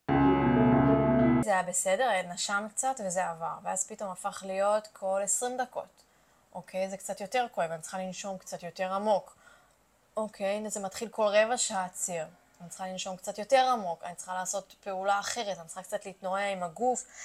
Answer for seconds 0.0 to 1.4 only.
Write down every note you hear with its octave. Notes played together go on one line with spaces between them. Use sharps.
C#2
F#3
B2
A3
C#2
A3
B2
E4